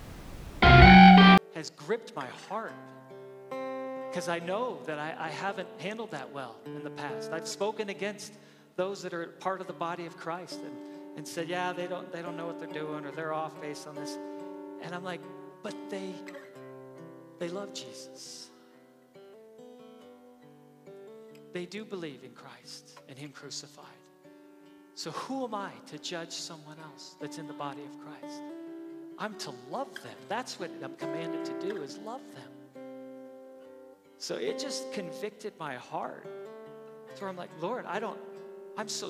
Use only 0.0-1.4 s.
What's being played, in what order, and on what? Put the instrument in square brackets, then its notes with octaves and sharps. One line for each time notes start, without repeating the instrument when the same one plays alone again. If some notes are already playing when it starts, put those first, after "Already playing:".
[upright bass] C2 F2 [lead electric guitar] B2 F4
[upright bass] F#3 [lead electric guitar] F#5 G5
[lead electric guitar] B1 G4